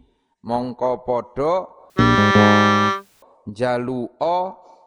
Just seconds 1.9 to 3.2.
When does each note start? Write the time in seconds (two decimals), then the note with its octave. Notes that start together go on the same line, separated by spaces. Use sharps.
1.99 A#1 G3
2.18 G#2
2.35 G#2